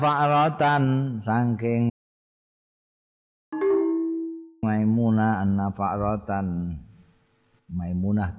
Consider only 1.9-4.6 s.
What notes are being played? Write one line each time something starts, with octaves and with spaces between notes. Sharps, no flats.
D#4
G4
E4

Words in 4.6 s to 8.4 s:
Maimunah anna fa'ratan Maimunah